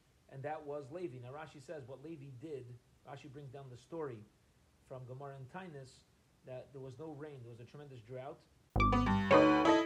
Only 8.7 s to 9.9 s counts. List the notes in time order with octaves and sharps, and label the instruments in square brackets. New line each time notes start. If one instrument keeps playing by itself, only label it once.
[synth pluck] G#1 D6
[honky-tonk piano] B3
G2
[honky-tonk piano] D2 B4 [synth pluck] D#4 C#5
[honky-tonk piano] E4 A4 D#5